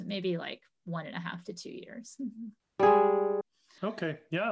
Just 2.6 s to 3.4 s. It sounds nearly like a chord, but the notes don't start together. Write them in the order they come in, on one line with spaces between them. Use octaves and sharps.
G3 G#4 G#3